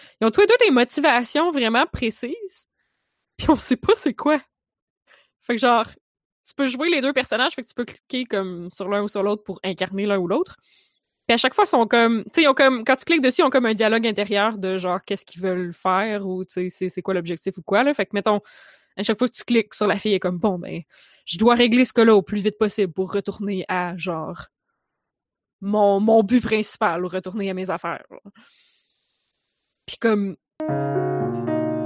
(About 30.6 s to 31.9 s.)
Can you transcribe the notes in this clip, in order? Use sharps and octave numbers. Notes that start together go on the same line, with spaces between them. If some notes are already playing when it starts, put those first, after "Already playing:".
Already playing: D#4
C#3
F#4
A#2
D#4